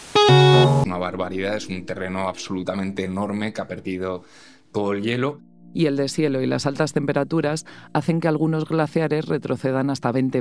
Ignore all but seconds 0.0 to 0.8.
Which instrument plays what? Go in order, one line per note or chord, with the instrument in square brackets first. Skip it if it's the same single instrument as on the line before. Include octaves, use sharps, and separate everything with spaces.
[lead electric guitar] G#4
[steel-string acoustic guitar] C#3 [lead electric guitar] F#4
[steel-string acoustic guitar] D#2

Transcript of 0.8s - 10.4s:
una barbaridad, es un terreno absolutamente enorme que ha perdido todo el hielo. Y el deshielo y las altas temperaturas hacen que algunos glaciares retrocedan hasta 20